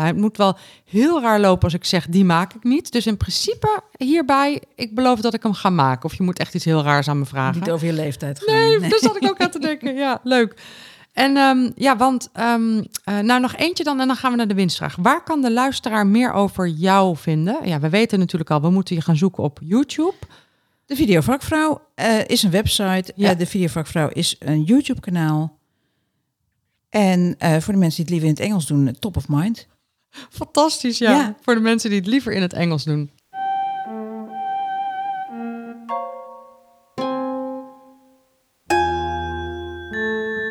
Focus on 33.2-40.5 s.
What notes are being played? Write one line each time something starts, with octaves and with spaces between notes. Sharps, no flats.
G5
A3
G5
A#3
C5 C#5 F5 A#5 C#6
C4 G#5
E2 F4 G#5 G6
A3 A6